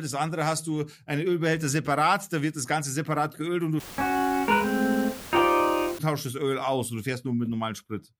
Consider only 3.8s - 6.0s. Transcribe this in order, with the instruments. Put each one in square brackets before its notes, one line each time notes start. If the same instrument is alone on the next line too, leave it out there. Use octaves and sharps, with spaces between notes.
[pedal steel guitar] C#4 F#4
[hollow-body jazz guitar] G#3 [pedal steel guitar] A#4 B4
[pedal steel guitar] A3 C4
[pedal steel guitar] D#4 D5 C6 [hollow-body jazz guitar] F4 G4 C5